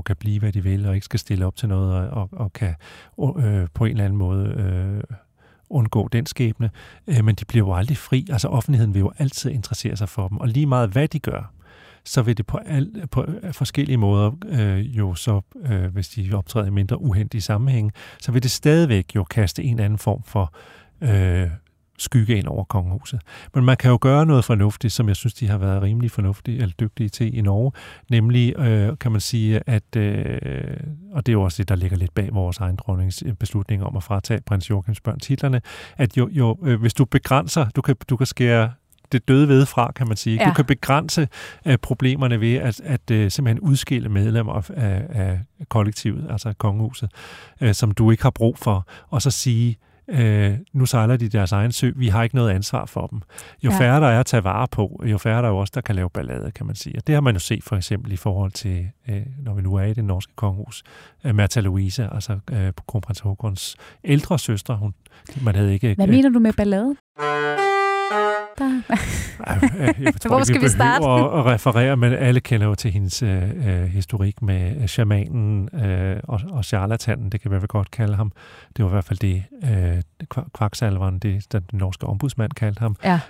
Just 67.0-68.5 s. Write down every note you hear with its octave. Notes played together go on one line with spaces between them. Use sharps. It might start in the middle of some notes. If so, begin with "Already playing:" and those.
D3
G4
G#3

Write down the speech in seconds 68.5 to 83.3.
Der? jeg tror, Hvor skal vi, vi starte? At, at referere, men alle kender jo til hendes øh, øh historik med øh, shamanen øh, og, og charlatanen, det kan vi vel godt kalde ham. Det var i hvert fald det, øh, kvaksalveren, det den, den norske ombudsmand kaldte ham. Ja.